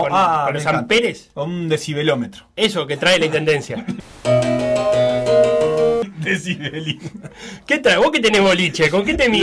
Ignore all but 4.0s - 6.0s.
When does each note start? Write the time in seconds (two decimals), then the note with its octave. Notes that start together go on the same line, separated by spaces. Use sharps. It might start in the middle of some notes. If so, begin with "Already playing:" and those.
4.25 B2 E4
4.42 B2 E4
4.59 G#3 C#4
4.76 G#3 C4
4.92 B2 B3
5.09 B2
5.26 G#3 A#3
5.44 G#3
5.61 D#3
5.77 A#3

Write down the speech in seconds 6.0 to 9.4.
Decibelímetro. ¿Qué trae? ¿Vos que tenés boliche? ¿Con qué te mides?